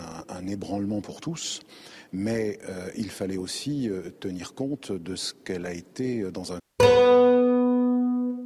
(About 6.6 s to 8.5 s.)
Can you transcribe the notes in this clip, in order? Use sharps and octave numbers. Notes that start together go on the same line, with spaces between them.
B3 B4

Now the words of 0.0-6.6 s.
un, ébranlement pour tous, mais euh, il fallait aussi euh, tenir compte de ce qu'elle a été dans un